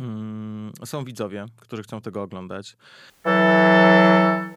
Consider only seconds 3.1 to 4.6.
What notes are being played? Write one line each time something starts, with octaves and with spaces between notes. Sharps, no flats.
E3 F#3 A4